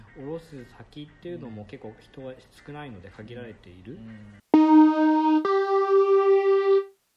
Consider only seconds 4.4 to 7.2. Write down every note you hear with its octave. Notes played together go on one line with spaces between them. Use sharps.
D#4
G4